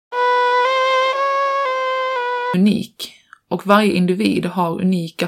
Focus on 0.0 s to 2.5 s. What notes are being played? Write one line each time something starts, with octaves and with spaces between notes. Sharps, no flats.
B4
C5
C#5
C5
B4